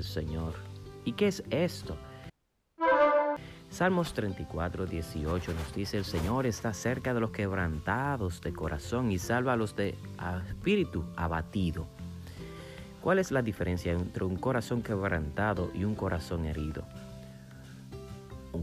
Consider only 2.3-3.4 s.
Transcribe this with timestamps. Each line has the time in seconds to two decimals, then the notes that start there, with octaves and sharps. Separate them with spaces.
2.80 E4
2.86 C5
2.92 D4